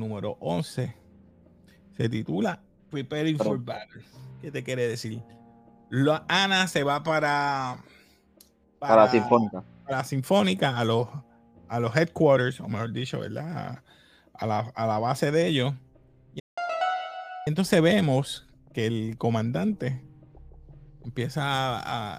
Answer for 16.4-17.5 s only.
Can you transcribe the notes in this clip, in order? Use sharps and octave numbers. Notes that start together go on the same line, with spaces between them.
F5
E5
F#5